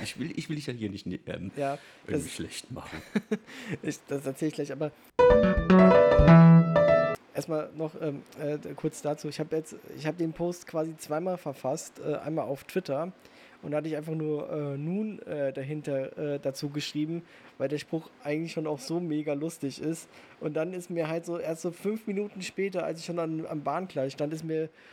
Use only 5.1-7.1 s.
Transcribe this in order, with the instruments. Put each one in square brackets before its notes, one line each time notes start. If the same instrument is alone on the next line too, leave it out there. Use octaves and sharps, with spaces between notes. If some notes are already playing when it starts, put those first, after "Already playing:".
[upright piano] B4
[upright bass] A3 [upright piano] D5
[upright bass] F#3
E3
F#3
[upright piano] E5
B4
D5
D5
[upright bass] D3
[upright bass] E3 [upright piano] E5
[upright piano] D5
E5